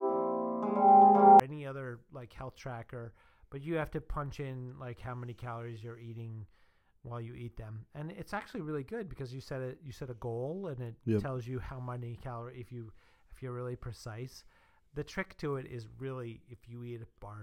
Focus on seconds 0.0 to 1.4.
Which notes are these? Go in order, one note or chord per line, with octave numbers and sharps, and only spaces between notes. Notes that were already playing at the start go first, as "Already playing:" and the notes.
Already playing: C4 E4 G4
A#2 F3
G#3
G3
G#3
G#3
F3 G3 A#3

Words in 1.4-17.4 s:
any other like health tracker. But you have to punch in like how many calories you're eating while you eat them, and it's actually really good because you set a you set a goal and it Yep. tells you how many calories if you if you're really precise. The trick to it is really if you eat a bar